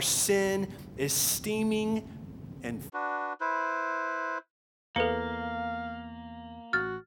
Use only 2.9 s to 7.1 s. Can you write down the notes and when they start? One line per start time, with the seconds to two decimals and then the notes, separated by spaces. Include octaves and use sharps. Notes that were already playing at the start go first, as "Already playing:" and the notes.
2.93 D4 F#4 B4
3.41 E4 B4 C5
4.96 E2 A#3 A4 B4 F5 C#7
6.73 A1 F#4 F6 A6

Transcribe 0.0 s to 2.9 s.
sin is steaming and